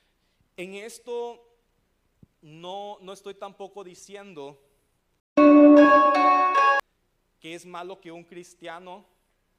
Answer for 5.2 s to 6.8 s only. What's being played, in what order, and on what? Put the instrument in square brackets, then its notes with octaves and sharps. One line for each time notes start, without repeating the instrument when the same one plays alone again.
[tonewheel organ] D4 [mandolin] F#4
[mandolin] C#5 G#5
F#4
C#5 G#5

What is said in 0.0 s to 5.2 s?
en esto no, no estoy tampoco diciendo